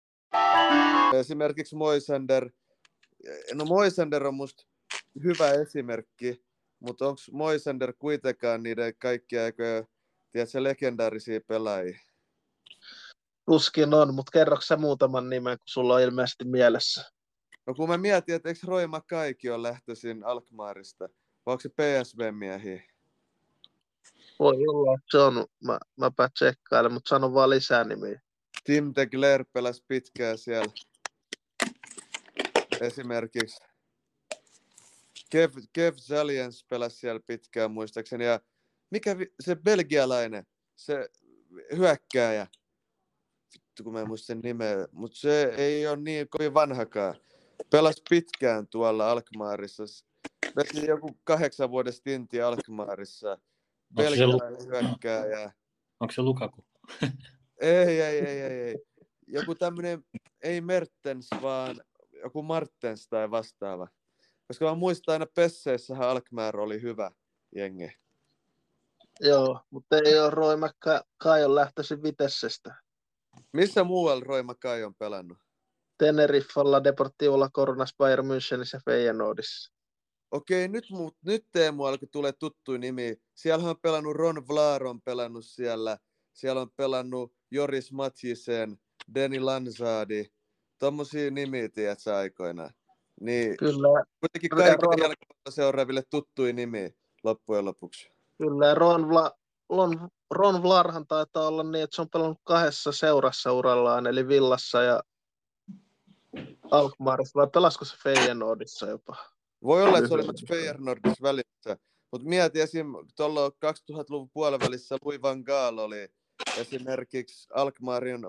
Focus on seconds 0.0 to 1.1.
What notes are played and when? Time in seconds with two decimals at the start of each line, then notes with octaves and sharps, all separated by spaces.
0.34 E3 G4 E5 F5 G5 A5
0.53 E4 D5 G#6 F#7
0.70 D3 D4 D#4 F#4 D6 F#6
0.93 C4 G#4 C5 C#6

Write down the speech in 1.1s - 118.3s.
esimerkiksi Moisander, no Moisander on musta hyvä esimerkki, mutta onko Moisander kuitenkaan niiden kaikkia tiedätkö, legendaarisia pelaajia? Tuskin on, mutta kerroksä muutaman nimen, kun sulla on ilmeisesti mielessä? No kun mä mietin, että eikö Roy Makaikin ole lähtöisin Alkmaarista, vai onko se PSV-miehiä? Voi olla, että se on. Mä, mäpä tsekkailen, mutta sano vaan lisää nimiä. Tim de Gler pelasi pitkään siellä. Esimerkiksi Kev, Kev Zaliens pelasi siellä pitkään muistaakseni. Ja mikä vi- se belgialainen, se hyökkääjä, vittu kun mä en muista nimeä, mutta se ei ole niin kovin vanhakaan. Pelasi pitkään tuolla Alkmaarissa. Veti joku kahdeksan vuoden stinti Alkmaarissa. Belgialainen hyökkääjä. Onko se Lukaku? Ei, ei, ei, ei, ei. Joku tämmöinen, ei Mertens, vaan joku Martens tai vastaava. Koska mä muistan aina Pesseissähän Alkmaar oli hyvä jengi. Joo, mutta ei ole Roy Kai on lähtöisin Vitessestä. Missä muualla Roy Kai on pelannut? Teneriffalla, Deportivolla, Coronas, Bayern Münchenissä ja Feyenoordissa. Okei, nyt, nyt Teemu alkoi tulee tuttu nimi. Siellä on pelannut Ron Vlaar on pelannut siellä. Siellä on pelannut Joris Matjisen, Deni Lanzadi. Tommosia nimiä, tiedätkö, aikoinaan. Niin, Kyllä. Kuitenkin kaikille Ron... seuraaville tuttui nimi loppujen lopuksi. Kyllä, Ron, Vla, Ron, Ron Vlarhan taitaa olla niin, että se on pelannut kahdessa seurassa urallaan, eli Villassa ja Alkmaarissa, vai pelasiko se Feyenoordissa jopa? Voi olla, että se oli myös Feyenoordissa välissä, mutta mieti esim. tuolla 2000-luvun puolivälissä Louis van Gaal oli esimerkiksi Alkmaarin